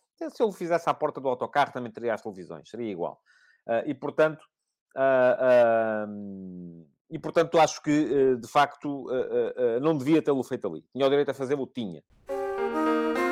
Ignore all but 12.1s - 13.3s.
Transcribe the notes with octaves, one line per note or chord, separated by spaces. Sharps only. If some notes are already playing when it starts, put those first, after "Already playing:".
C#4 G4
A#3
D#4
A#3
C4 F4